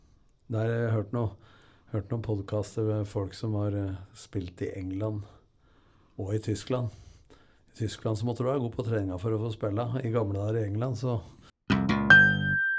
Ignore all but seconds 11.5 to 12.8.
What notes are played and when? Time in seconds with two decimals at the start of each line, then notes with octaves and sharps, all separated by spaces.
11.70 C2 F2
11.89 C#2 A#2
12.10 G1 G2 G6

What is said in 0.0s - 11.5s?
Der har jeg hørt, noe, hørt noen podkaster med folk som har eh, spilt i England og i Tyskland. Tyskland så måtte du være god på treninga for å få spille. I gamle dager i England så